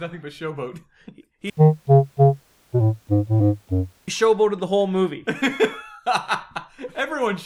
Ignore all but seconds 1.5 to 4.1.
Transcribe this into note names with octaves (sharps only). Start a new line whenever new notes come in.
D#3
C#3
C#3
B2
A2
G#2
A2
G#2
F#2